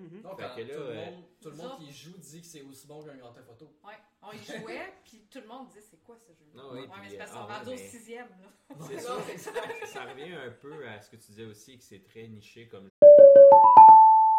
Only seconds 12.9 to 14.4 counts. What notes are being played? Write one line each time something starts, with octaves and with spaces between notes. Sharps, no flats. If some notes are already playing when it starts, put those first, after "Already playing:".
D5
C#5
C#5
A5
B5
A5
A5